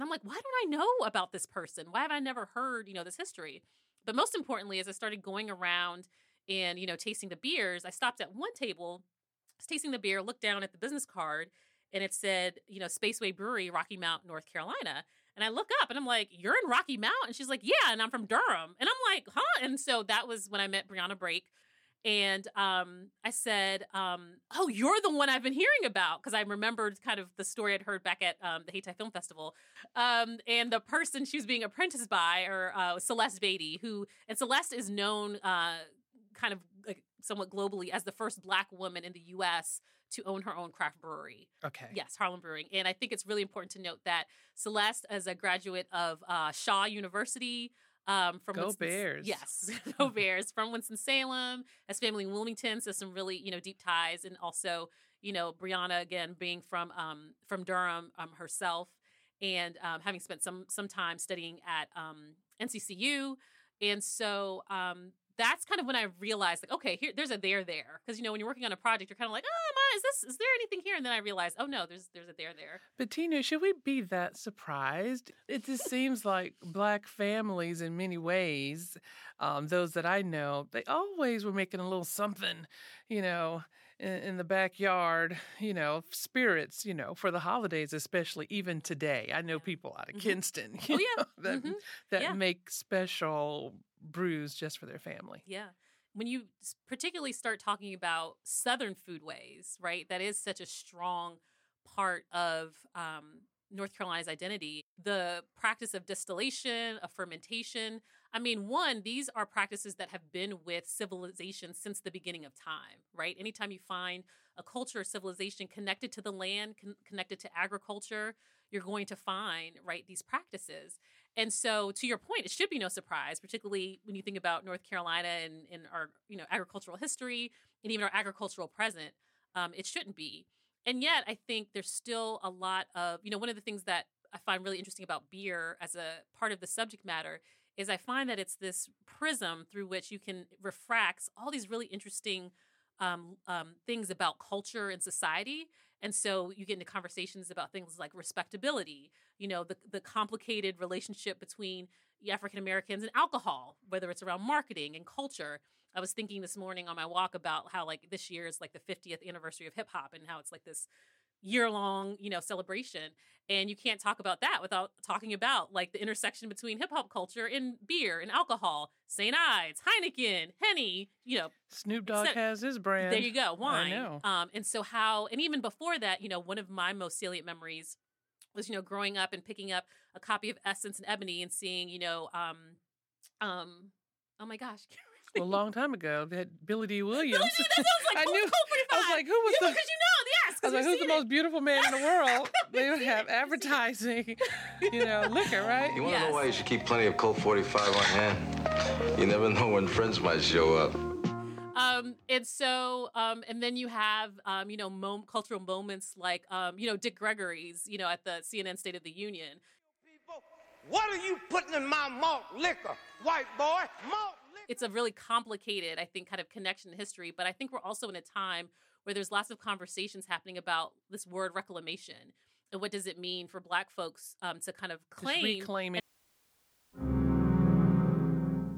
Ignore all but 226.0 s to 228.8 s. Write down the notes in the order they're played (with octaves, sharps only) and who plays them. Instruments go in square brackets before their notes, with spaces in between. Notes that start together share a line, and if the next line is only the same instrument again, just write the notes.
[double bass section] C#2 C3 E3 F#3 G#3 C4